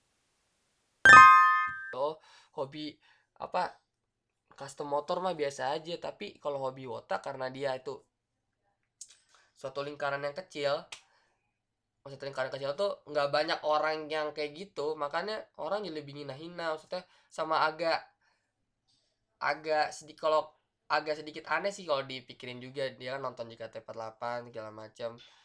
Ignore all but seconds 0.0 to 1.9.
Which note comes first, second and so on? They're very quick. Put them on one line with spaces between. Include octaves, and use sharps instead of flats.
G6 A6 D#6 C6